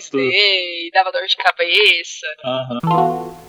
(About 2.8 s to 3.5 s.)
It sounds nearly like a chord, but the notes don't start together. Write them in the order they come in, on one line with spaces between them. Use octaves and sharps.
E3 A4 F4 B3 F#4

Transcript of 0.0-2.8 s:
3D e dava dor de cabeça. Aham.